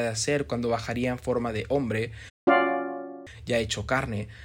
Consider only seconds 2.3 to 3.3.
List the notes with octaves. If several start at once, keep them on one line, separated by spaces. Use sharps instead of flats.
C#4 F4 F#4 D5 F5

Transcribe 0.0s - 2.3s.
de hacer cuando bajaría en forma de hombre,